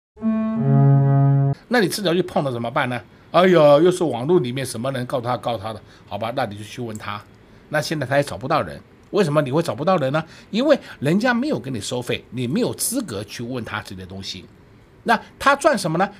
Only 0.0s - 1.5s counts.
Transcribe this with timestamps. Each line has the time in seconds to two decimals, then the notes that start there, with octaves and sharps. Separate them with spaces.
0.19 A3
0.61 C#3
1.02 C#3